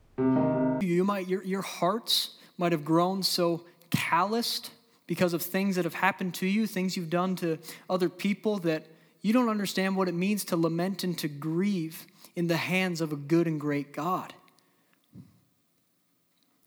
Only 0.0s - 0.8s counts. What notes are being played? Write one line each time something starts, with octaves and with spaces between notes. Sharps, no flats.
C3
D#3
C3